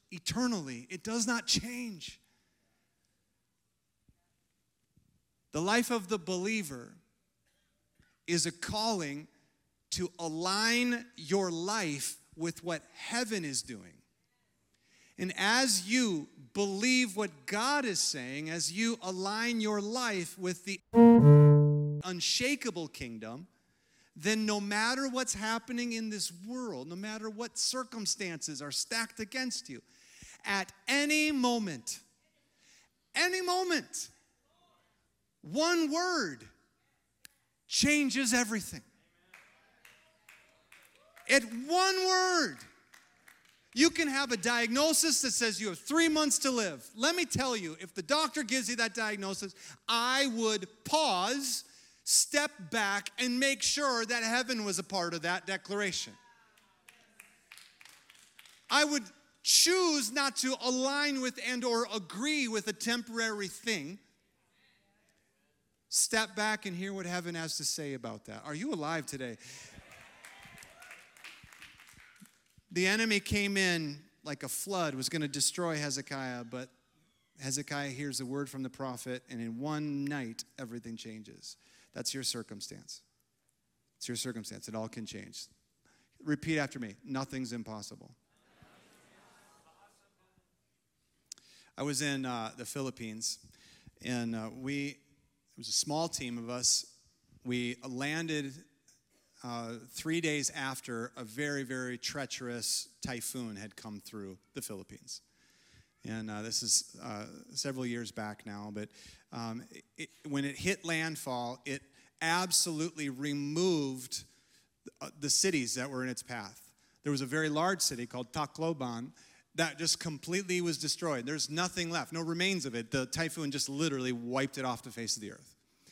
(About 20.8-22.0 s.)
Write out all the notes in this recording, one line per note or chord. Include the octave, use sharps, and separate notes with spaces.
A#3
D3